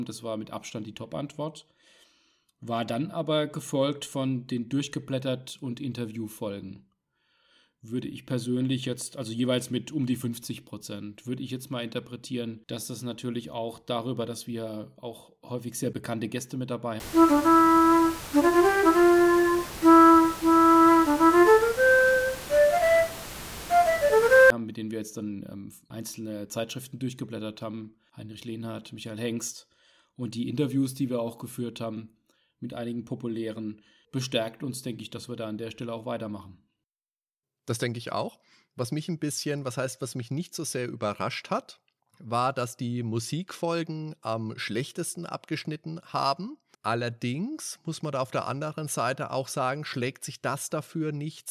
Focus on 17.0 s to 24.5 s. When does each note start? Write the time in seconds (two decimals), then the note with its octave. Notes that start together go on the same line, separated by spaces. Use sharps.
17.13 E4
17.29 D4
17.43 E4
18.34 D4
18.43 F4
18.53 F4
18.63 G4
18.84 E4
18.93 F4
19.83 E4
20.42 E4
21.06 D4
21.18 E4
21.32 F4
21.46 A4
21.61 A#4
21.76 C5
22.51 D5
22.72 F5
22.81 E5
23.71 F5
23.86 E5
24.01 D5
24.11 A4
24.21 A#4
24.30 C5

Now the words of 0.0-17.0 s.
Das war mit Abstand die Top-Antwort. War dann aber gefolgt von den durchgeblättert und Interviewfolgen. Würde ich persönlich jetzt, also jeweils mit um die 50 Prozent, würde ich jetzt mal interpretieren, dass das natürlich auch darüber, dass wir auch häufig sehr bekannte Gäste mit dabei